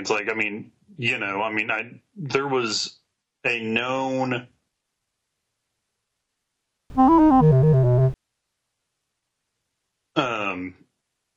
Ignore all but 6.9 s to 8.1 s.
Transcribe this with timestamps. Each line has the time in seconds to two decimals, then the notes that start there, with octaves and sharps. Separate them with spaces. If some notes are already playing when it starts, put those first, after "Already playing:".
6.98 C4
7.09 E4
7.19 D#4
7.30 C4
7.41 D#3
7.52 C3
7.63 D#3
7.73 C3
7.84 B2
7.99 C3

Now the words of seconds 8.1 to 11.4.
um,